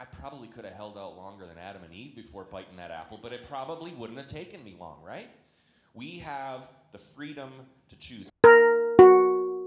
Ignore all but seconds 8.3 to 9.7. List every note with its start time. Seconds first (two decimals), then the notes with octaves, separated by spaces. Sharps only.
8.44 A#4
8.99 F#4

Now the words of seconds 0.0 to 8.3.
I probably could have held out longer than Adam and Eve before biting that apple, but it probably wouldn't have taken me long, right? We have the freedom to choose.